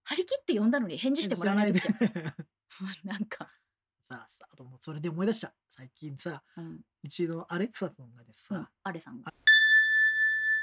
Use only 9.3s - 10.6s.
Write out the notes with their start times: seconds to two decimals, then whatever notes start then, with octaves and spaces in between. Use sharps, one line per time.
9.47 A6